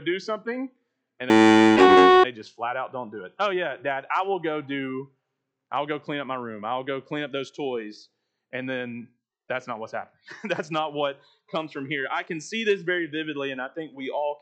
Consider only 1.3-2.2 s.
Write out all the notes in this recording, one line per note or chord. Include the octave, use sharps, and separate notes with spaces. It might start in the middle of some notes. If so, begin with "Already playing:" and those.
Already playing: A2
F#2 F#4
G2
F#2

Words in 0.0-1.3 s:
do something, and